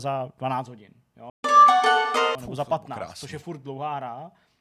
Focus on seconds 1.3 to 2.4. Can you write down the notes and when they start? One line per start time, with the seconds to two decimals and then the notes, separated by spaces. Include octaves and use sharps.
1.44 C#5 D5
1.68 F#5 C#6
1.84 A4 F#5
2.14 A#4 C5 D#5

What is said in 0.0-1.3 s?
za 12 hodin, jo?